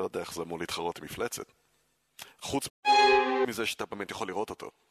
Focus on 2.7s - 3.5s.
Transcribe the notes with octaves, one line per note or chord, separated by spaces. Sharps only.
C4 G4 G#4 G#5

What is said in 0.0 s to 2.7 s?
יודע איך זה אמור להתחרות עם מפלצת. חוץ